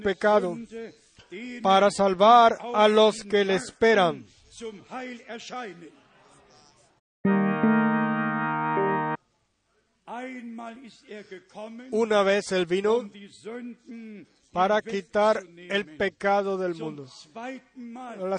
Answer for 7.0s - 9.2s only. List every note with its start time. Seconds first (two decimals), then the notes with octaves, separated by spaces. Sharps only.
7.25 D#3 G3 A#3 D#4 A#4 D#5
7.63 A3
8.77 G3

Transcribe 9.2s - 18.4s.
Una vez Él vino um para quitar el pecado del mundo. La